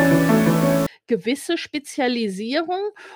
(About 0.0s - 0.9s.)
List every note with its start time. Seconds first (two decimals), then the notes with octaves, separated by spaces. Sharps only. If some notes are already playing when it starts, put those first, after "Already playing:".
Already playing: E3 C#4 D4 A6
0.11 E3
0.29 A3
0.46 E3
0.63 C#4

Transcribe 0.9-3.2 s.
gewisse Spezialisierung